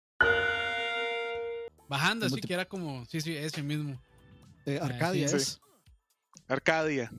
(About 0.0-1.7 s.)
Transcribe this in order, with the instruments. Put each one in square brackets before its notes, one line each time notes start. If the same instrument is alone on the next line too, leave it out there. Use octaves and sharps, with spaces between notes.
[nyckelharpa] A#4 F5 [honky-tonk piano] F#6